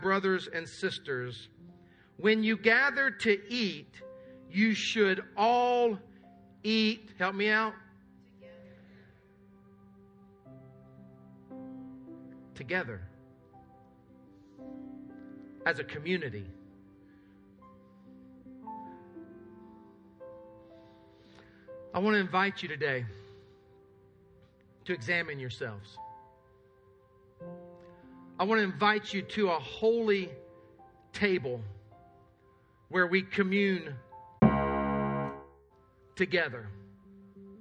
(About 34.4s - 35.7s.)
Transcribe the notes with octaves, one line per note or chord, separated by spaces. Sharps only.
C#2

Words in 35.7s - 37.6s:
together.